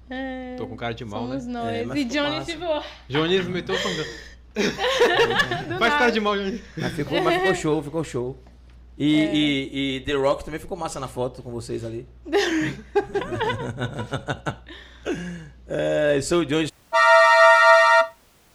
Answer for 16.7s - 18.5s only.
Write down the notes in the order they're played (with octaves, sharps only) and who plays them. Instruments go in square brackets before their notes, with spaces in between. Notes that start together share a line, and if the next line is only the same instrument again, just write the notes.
[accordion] E5 A#5 D6 F6